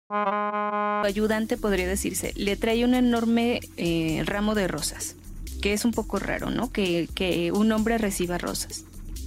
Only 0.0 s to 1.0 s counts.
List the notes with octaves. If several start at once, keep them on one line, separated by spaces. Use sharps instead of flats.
G#3
G3
G#3
G#3
G#3